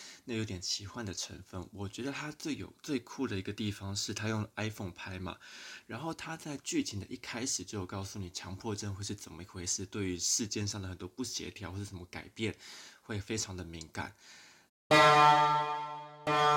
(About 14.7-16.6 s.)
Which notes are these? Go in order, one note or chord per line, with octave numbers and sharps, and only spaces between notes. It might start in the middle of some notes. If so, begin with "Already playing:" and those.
D3
D3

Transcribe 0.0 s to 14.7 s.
那有点奇幻的成分。我觉得它最有最酷的一个地方是它用 iPhone 拍嘛，然后它在剧情的一开始就有告诉你强迫症会是怎么一回事，对于世间上的很多不协调或者什么改变会非常的敏感。